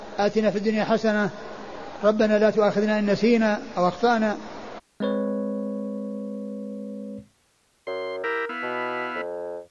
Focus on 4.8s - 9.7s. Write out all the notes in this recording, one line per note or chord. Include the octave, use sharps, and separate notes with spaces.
G#3 C4 B4 C#5
F#2 C6
E4 G4 A#4 A#5
B3 E4 F5
B2
F2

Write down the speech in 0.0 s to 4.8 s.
آتنا في الدنيا حسنة ربنا لا تؤاخذنا إن نسينا أو أخطأنا.